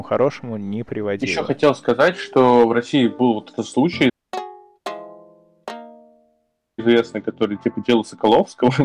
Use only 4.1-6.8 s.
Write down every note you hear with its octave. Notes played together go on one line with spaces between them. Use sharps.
F#4 G#4
E3 F3 G#3
A#3 D#4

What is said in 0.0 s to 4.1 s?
хорошему не приводило. Еще хотел сказать, что в России был вот этот случай